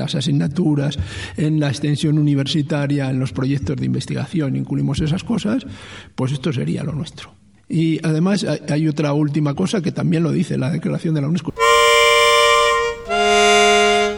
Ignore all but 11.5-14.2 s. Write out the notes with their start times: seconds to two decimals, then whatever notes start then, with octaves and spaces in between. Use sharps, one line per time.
11.59 A#4 D5 C6
13.08 G#3 F5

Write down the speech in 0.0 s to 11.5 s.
las asignaturas, en la extensión universitaria, en los proyectos de investigación, incluimos esas cosas, pues esto sería lo nuestro. Y además hay otra última cosa que también lo dice la declaración de la UNESCO,